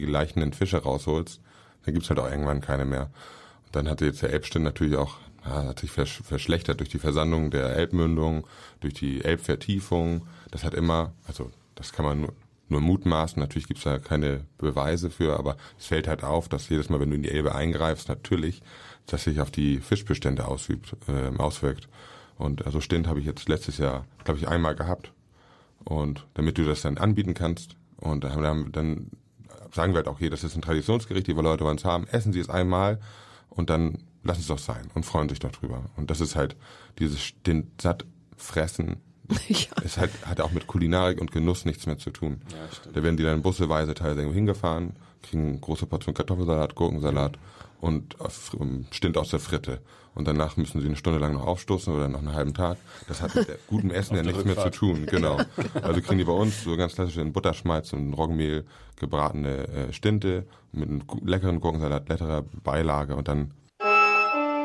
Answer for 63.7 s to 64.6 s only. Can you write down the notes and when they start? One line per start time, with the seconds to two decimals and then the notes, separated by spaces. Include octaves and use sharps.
63.83 G#3 E6
64.33 D4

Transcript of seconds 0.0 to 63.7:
gleichenden Fische rausholst, dann gibt's halt auch irgendwann keine mehr. Und dann hatte jetzt der Elbstint natürlich auch ja, hat sich verschlechtert durch die Versandung der Elbmündung, durch die Elbvertiefung. Das hat immer, also das kann man nur, nur mutmaßen, natürlich gibt's da keine Beweise für, aber es fällt halt auf, dass jedes Mal, wenn du in die Elbe eingreifst, natürlich, dass sich auf die Fischbestände ausübt, äh, auswirkt. Und also Stint habe ich jetzt letztes Jahr, glaube ich, einmal gehabt. Und damit du das dann anbieten kannst, und dann, dann sagen wir halt auch hier, das ist ein Traditionsgericht, die wir Leute bei uns haben, essen sie es einmal und dann lassen es doch sein und freuen sich doch drüber. Und das ist halt dieses Stint satt fressen. ja. Es hat, hat auch mit Kulinarik und Genuss nichts mehr zu tun. Ja, stimmt. Da werden die dann busseweise teilweise irgendwo hingefahren, kriegen eine große Portion Kartoffelsalat, Gurkensalat und Stint aus der Fritte. Und danach müssen sie eine Stunde lang noch aufstoßen oder noch einen halben Tag. Das hat mit gutem Essen ja nichts Rückfahrt. mehr zu tun. Genau. Also kriegen die bei uns so ganz klassisch in Butterschmalz und Roggenmehl gebratene äh, Stinte mit einem leckeren Gurkensalat, leckerer Beilage und dann